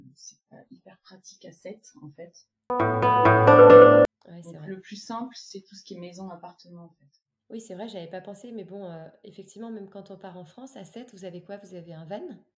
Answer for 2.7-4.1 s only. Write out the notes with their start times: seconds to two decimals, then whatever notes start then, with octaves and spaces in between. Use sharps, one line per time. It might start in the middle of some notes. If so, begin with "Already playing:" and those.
Already playing: B3
2.80 A2
3.02 B3
3.25 A2
3.47 D4 C5
3.59 B4
3.70 D4 B4
3.82 C5